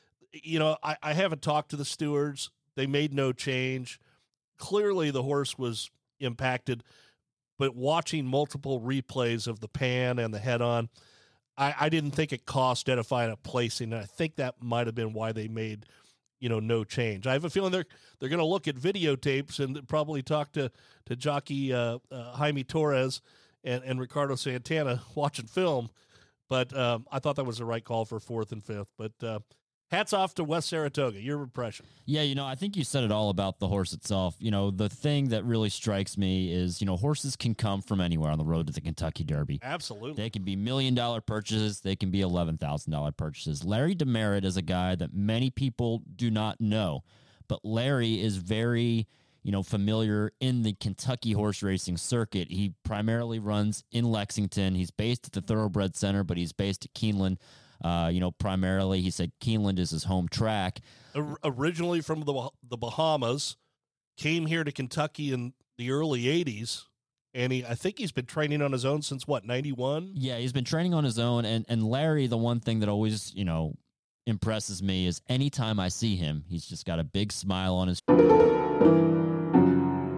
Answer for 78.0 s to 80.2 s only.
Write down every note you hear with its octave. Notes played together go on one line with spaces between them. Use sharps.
D2 D3 F3 B4
A#4
A4
A#4
G2 E3 A#4
F#2 C#3 F3 F#4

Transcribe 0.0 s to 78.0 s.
You know, I, I haven't talked to the stewards. They made no change. Clearly, the horse was impacted, but watching multiple replays of the pan and the head on, I, I didn't think it cost Edify a placing. And I think that might have been why they made, you know, no change. I have a feeling they're they're going to look at videotapes and probably talk to to jockey uh, uh, Jaime Torres and, and Ricardo Santana watching film. But um, I thought that was the right call for fourth and fifth. But uh, hats off to West Saratoga. Your impression? Yeah, you know, I think you said it all about the horse itself. You know, the thing that really strikes me is, you know, horses can come from anywhere on the road to the Kentucky Derby. Absolutely. They can be million dollar purchases, they can be $11,000 purchases. Larry Demeritte is a guy that many people do not know, but Larry is very you know, familiar in the Kentucky horse racing circuit. He primarily runs in Lexington. He's based at the Thoroughbred Center, but he's based at Keeneland. Uh, you know, primarily, he said Keeneland is his home track. Or- originally from the the Bahamas, came here to Kentucky in the early '80s, and he I think he's been training on his own since what '91. Yeah, he's been training on his own. And and Larry, the one thing that always you know impresses me is anytime I see him, he's just got a big smile on his